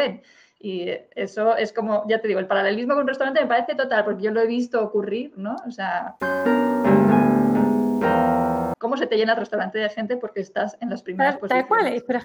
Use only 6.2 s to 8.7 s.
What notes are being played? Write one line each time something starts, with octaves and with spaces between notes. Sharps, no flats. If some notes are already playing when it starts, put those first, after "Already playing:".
F#2 C6 G6
B3 D4 A#4
D2 G2 D3 G#3
A2 B3 G#5
G#2
E2 F3 A#4 G5